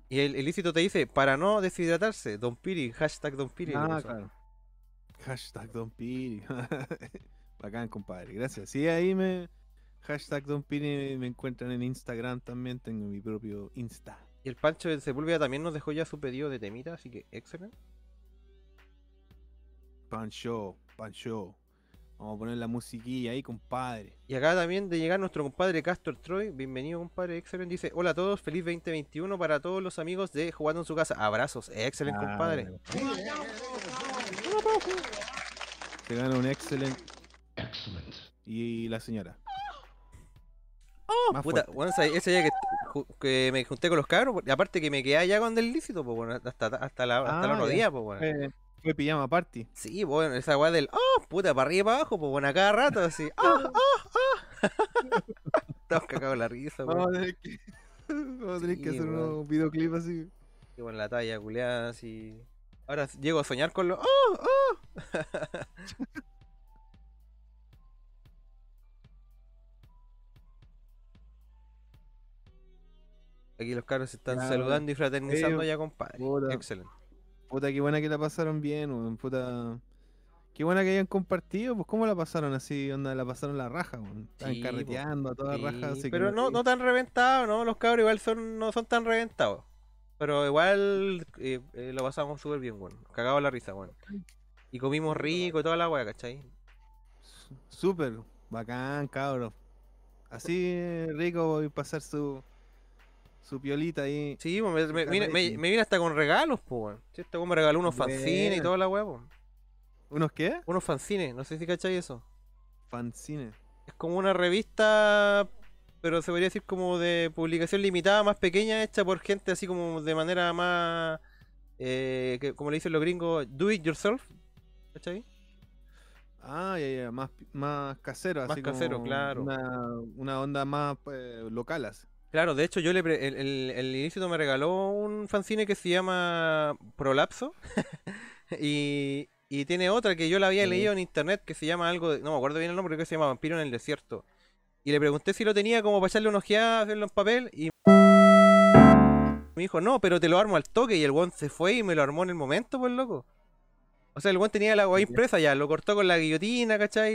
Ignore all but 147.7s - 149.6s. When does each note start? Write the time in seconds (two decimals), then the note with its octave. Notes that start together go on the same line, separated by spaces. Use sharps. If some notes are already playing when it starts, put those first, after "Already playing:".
147.87 G3 E5
148.74 D2 C4